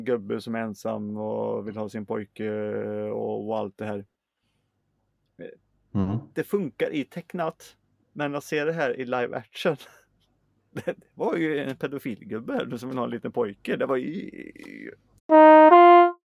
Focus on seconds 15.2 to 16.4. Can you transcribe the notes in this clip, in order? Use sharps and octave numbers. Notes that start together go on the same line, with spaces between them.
D#4
F4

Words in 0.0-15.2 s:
gubbe som är ensam och vill ha sin pojke och, och allt det här. mm. Det funkar i tecknat. Men att se det här i live action. Det var ju en pedofilgubbe här som vill ha en liten pojke. Det var ju...